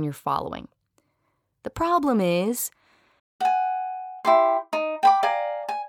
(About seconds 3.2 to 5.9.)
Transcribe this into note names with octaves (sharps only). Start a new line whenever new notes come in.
F#5 G#5
E4 G4 C6
D#4
G5 B5 D6
D5 F5 G#5 A#5
G#5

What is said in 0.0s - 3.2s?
your following. The problem is